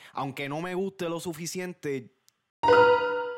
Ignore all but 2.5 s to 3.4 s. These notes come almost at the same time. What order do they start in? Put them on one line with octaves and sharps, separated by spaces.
A#5 B4 F6